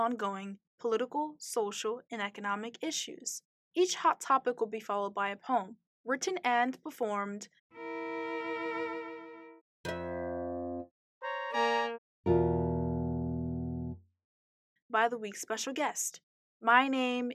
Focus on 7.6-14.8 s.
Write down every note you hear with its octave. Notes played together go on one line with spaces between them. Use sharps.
E4 A#4
F2 E5
C5 C#5 A#5
A#3 D5 G#5 A#5
E2 B2 F4 A#4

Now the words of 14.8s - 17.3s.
by the week's special guest. My name